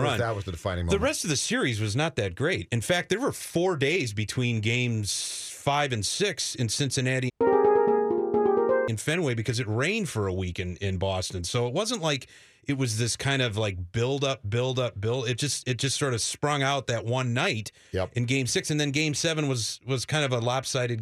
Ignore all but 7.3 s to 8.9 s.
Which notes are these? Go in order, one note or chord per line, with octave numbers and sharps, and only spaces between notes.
C4 A#4
G4
G#4
G4 G#4
A#4
A#3 G#4
F4
G4
A#3 G#4
G4
F4 A#4
C5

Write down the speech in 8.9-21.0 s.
and Fenway because it rained for a week in, in Boston. So it wasn't like it was this kind of like build up, build up, build. It just it just sort of sprung out that one night in game six. And then game seven was was kind of a lopsided